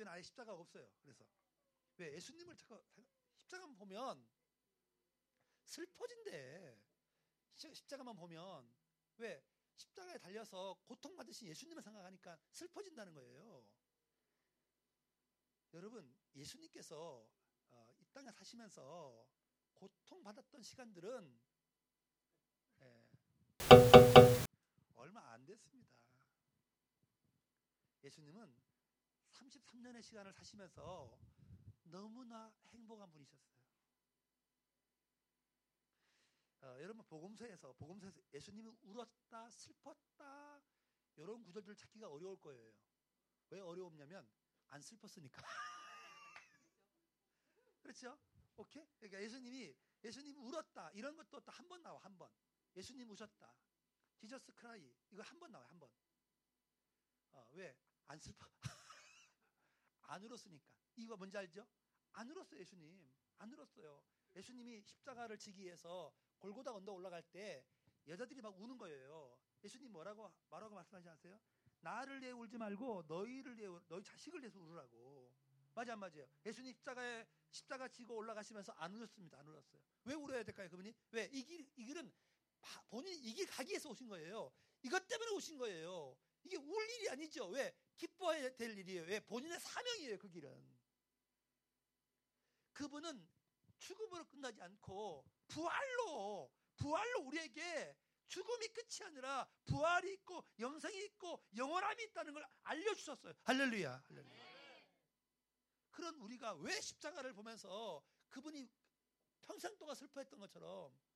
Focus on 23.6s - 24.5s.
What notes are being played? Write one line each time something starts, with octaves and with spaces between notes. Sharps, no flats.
B2
B2
B2